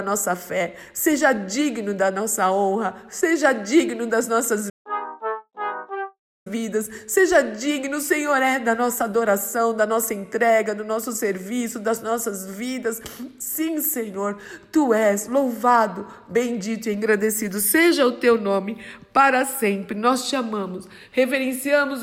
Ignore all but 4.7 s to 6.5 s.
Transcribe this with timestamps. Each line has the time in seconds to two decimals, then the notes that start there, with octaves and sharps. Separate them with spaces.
4.88 B3 D#4 G4 G#4
5.22 A3 A4
5.57 G3 B3 D#4 F#4 G#4
5.91 G4